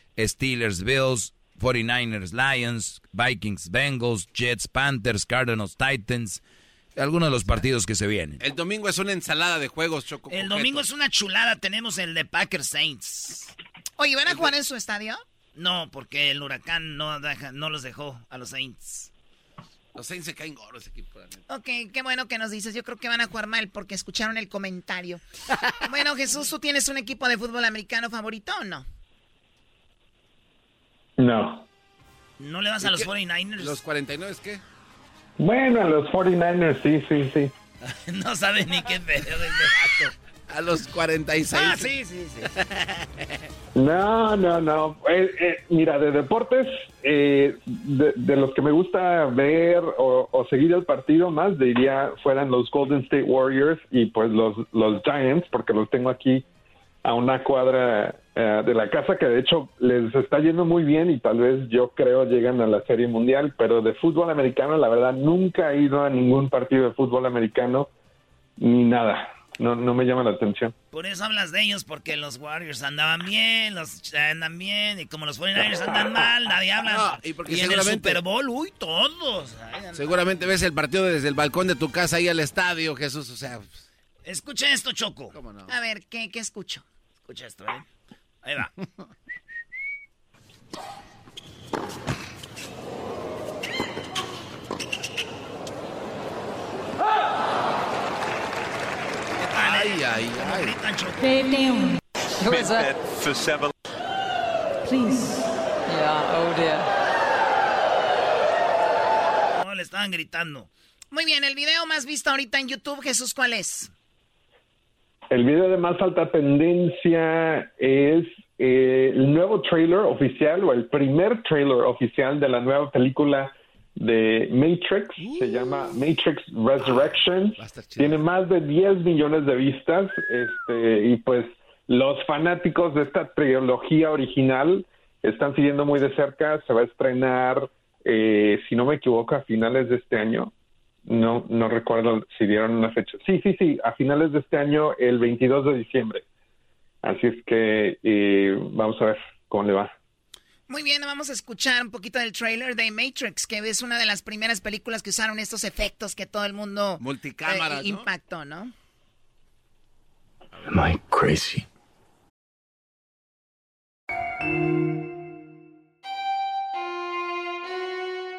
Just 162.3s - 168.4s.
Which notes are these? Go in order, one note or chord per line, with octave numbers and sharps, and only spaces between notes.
F5 F#5 C#7
D#3 F4 E7
G5
F4
F#4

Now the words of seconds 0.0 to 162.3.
Steelers, Bills, 49ers, Lions, Vikings, Bengals, Jets, Panthers, Cardinals, Titans, algunos de los partidos que se vienen. El domingo es una ensalada de juegos, Choco. El domingo es una chulada. Tenemos el de Packers Saints. Oye, ¿van a jugar en su estadio? No, porque el huracán no, deja- no los dejó a los Saints. Los Saints se caen gordos ese equipo. la neta. Ok, qué bueno que nos dices. Yo creo que van a jugar mal porque escucharon el comentario. bueno, Jesús, ¿tú tienes un equipo de fútbol americano favorito o no? No. ¿No le vas a ¿Y los qué? 49ers? ¿Los 49 es qué? Bueno, a los 49ers, sí, sí, sí. no sabe ni qué pedo. A los 46. Ah, sí, sí, sí. No, no, no. Eh, eh, mira, de deportes, eh, de, de los que me gusta ver o, o seguir el partido más, diría fueran los Golden State Warriors y pues los, los Giants, porque los tengo aquí a una cuadra eh, de la casa que de hecho les está yendo muy bien y tal vez yo creo llegan a la Serie Mundial, pero de fútbol americano la verdad nunca he ido a ningún partido de fútbol americano ni nada. No, no me llama la atención. Por eso hablas de ellos, porque los Warriors andaban bien, los andan bien, y como los 49ers andan mal, nadie habla. No, y porque en el Super Bowl, uy, todos. Ay, Seguramente ves el partido desde el balcón de tu casa ahí al estadio, Jesús. O sea, Escucha esto, Choco. A ver, ¿qué, qué escucho? Escucha esto, ¿eh? Ahí va. ay, ay, ay. Choco. Who is that? for seven. Please. Yeah, oh dear. No, le estaban gritando. Muy bien, el video más visto ahorita en YouTube, Jesús, ¿cuál es? El video de más alta tendencia es eh, el nuevo trailer oficial o el primer trailer oficial de la nueva película de Matrix. Se llama Matrix Resurrection. Tiene más de 10 millones de vistas este, y pues los fanáticos de esta trilogía original están siguiendo muy de cerca. Se va a estrenar, eh, si no me equivoco, a finales de este año. No, no recuerdo si dieron una fecha. Sí, sí, sí, a finales de este año, el 22 de diciembre. Así es que eh, vamos a ver cómo le va. Muy bien, vamos a escuchar un poquito del trailer de Matrix, que es una de las primeras películas que usaron estos efectos que todo el mundo Multicámara, eh, ¿no? impactó, ¿no? Am I crazy?